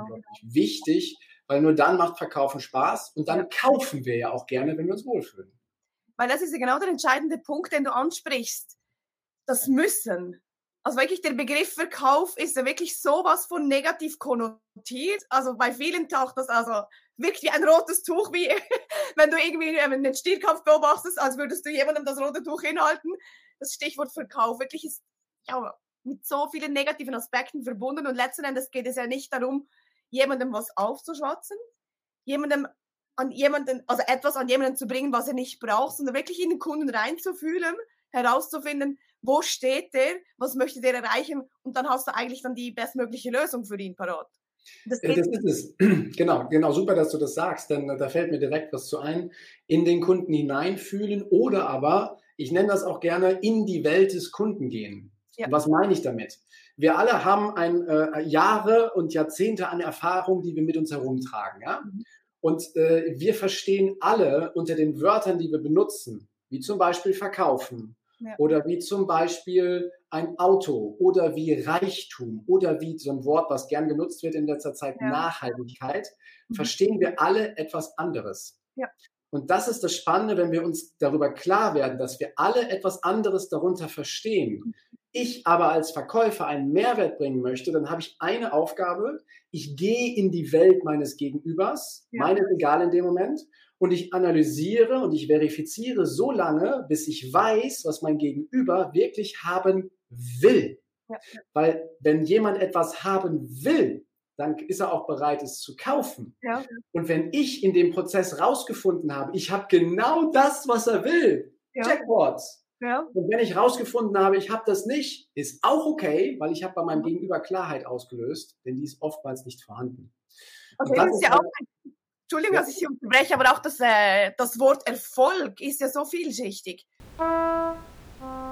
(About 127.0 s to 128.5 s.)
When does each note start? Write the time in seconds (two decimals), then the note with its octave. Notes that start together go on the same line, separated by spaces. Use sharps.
127.19 E4
128.21 C4